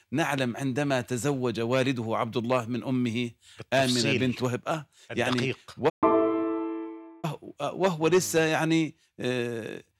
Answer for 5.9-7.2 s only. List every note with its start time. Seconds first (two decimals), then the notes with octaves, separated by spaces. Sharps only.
6.03 E4 A4 E5 A5 C6 D6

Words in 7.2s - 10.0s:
وهو لسه يعني آه